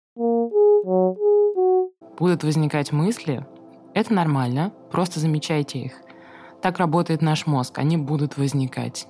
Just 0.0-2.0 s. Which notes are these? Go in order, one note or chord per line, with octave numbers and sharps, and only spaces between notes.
A#3
G#4
F#3
G#4
F#4